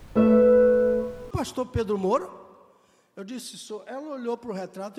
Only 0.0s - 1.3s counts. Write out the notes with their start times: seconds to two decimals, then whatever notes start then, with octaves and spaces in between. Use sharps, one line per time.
0.15 A3 B4 E5